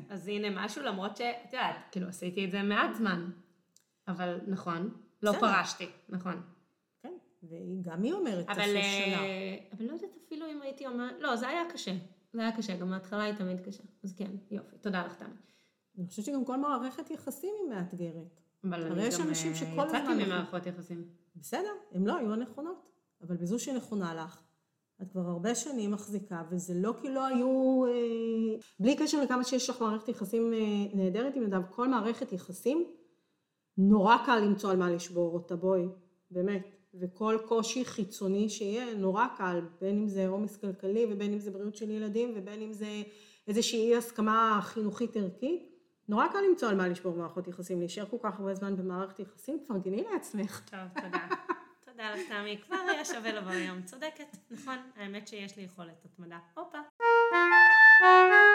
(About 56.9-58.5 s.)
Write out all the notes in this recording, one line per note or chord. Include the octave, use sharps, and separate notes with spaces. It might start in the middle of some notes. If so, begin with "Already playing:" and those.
A#4
F4
A5
A5
F#4
G#4